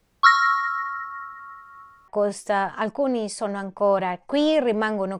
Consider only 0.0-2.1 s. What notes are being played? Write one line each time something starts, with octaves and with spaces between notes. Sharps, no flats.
C#6 E6 F6 A#6